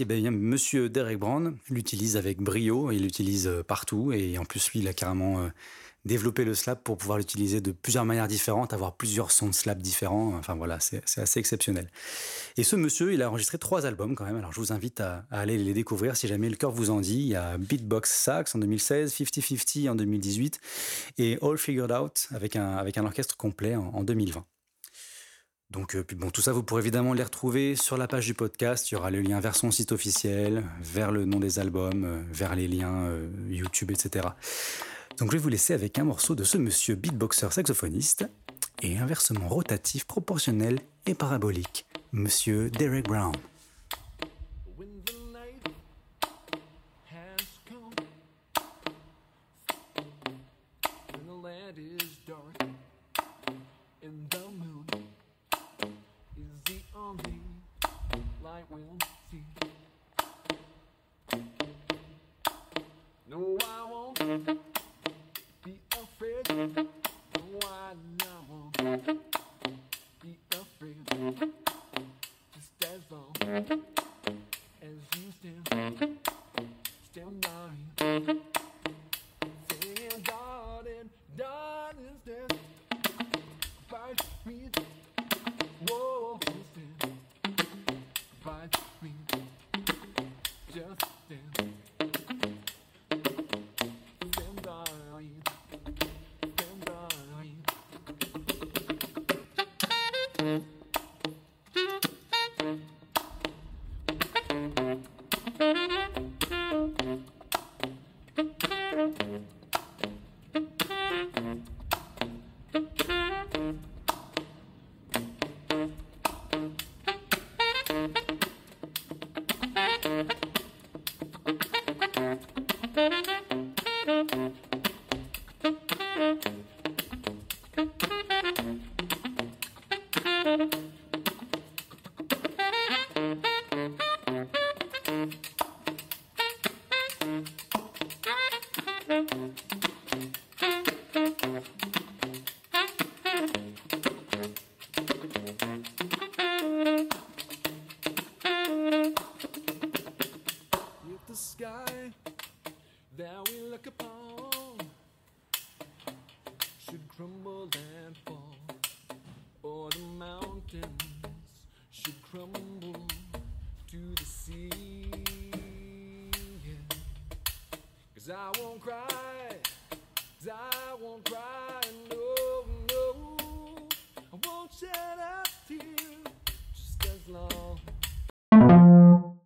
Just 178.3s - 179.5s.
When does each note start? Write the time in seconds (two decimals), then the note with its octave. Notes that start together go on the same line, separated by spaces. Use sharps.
178.52 A3
178.61 B2
178.69 F3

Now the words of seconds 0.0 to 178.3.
Et bien, monsieur Derek Brown l'utilise avec brio, il l'utilise euh, partout. Et en plus, lui, il a carrément développé le slap pour pouvoir l'utiliser de plusieurs manières différentes, avoir plusieurs sons de slap différents. Enfin voilà, c'est assez exceptionnel. Et ce monsieur, il a enregistré trois albums quand même. Alors je vous invite à, aller les découvrir si jamais le cœur vous en dit. Il y a Beatbox Sax en 2016, 50-50 en 2018 et All Figured Out avec un, avec un orchestre complet en, en 2020. Donc, euh, bon, tout ça, vous pourrez évidemment les retrouver sur la page du podcast. Il y aura le lien vers son site officiel, vers le nom des albums, euh, vers les liens euh, YouTube, etc. Donc, je vais vous laisser avec un morceau de ce monsieur beatboxer saxophoniste et inversement rotatif, proportionnel et parabolique, monsieur Derek Brown. Afraid. No, I I won't be afraid. Long